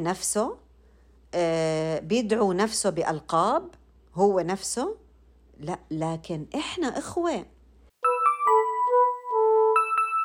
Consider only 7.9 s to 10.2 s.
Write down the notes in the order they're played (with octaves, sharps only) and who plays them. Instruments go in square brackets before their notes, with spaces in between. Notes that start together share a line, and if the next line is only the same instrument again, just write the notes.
[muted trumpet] B4 [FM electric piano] E6
[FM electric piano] D6
[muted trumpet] A4 [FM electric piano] B5
[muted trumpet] B4
A4
[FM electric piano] E6
E6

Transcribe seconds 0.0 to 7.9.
نفسه. بيدعو نفسه بألقاب هو نفسه. لا لكن إحنا إخوة.